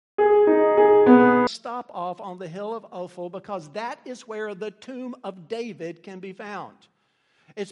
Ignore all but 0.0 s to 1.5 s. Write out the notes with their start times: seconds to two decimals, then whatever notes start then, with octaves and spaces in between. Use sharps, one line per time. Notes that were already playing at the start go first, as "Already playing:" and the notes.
0.18 G#4
0.47 D#4
0.77 G#4
1.06 B3